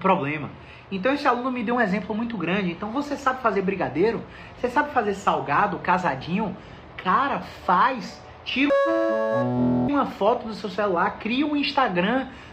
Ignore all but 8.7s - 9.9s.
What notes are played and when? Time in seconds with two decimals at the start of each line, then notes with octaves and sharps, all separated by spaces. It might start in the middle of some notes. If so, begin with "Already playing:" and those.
Already playing: C#5
8.86 E4
9.09 A3
9.32 B2
9.55 E2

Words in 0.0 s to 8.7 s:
problema. Então esse aluno me deu um exemplo muito grande. Então você sabe fazer brigadeiro? Você sabe fazer salgado, casadinho? Cara, faz. Tira